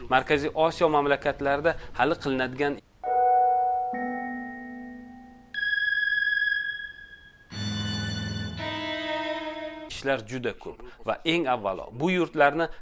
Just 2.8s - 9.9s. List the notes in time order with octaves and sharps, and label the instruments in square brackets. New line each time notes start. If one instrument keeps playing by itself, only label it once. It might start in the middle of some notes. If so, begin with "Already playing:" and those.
[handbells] A#4 B4 D#5 F#5
A3 B3 G5 A#6 C#7
[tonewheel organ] G#6
[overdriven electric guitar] E2 G#2 [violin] F#6 A6
[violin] D#4 [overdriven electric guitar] E4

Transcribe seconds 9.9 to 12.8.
ishlar juda ko'p. Va eng avvalo bu yurtlarni